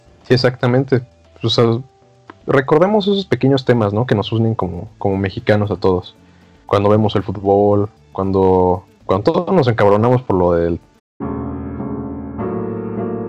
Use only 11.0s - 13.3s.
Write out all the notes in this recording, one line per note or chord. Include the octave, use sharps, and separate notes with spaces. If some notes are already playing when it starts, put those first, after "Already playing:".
E1 D2 C#3
E1 D2 C#3
A#1 A2 F#3 A#3
A#1 A2 F#3 A#3